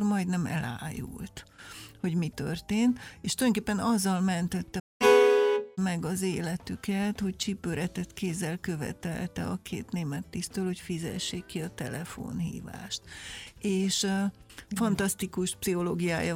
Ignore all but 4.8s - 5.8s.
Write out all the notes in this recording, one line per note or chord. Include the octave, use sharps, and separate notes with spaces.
B3 C#4 G#4 B4